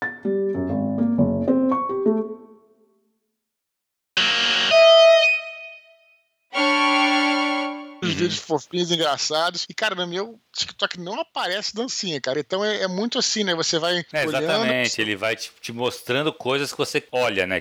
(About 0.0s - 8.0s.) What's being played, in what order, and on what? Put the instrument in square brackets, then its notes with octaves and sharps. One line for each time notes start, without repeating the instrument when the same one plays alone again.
[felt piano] A6
G3
F#2
G#1
A#3
F#1
C4
C#6
G4
A3
[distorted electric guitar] F#3 A#3
[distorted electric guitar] D#5 [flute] E5
[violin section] D4 C#5 G5 B5 C#6 F6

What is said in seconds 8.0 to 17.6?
vídeos fofinhos, engraçados. E, cara, no meu TikTok não aparece dancinha, cara. Então é, é muito assim, né? Você vai. É, exatamente, ele vai te, te, mostrando coisas que você olha, né?